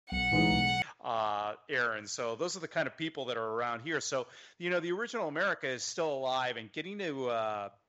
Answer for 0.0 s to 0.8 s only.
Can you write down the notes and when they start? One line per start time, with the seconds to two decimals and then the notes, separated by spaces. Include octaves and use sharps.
0.12 B1 F#5
0.31 A2 E3 G#3 D#4
0.52 B1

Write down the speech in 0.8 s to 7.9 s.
uh, Aaron. So those are the kind of people that are around here. So you know, the original America is still alive, and getting to uh,